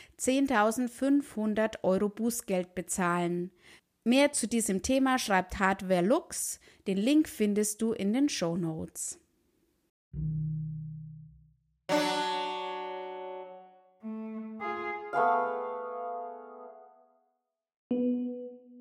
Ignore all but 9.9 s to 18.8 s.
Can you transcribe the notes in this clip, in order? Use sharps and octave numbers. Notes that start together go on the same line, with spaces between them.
B1 D#3
F#3 D4
A3
F4 G#4
A3 B3 G#4 F5
B3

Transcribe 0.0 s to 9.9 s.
10.500 Euro Bußgeld bezahlen. Mehr zu diesem Thema schreibt Hardware Lux. Den Link findest du in den Show Notes.